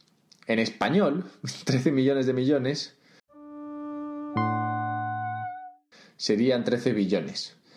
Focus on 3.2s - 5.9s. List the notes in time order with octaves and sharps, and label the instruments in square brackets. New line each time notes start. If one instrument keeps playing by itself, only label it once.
[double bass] D4
[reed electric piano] A2 C6 [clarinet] F#5